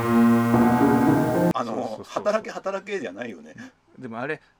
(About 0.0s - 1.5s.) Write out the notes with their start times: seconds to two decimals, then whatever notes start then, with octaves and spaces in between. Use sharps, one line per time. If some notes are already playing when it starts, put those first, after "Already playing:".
Already playing: A#2
0.54 B2
0.81 C#3
1.07 D#3
1.35 F3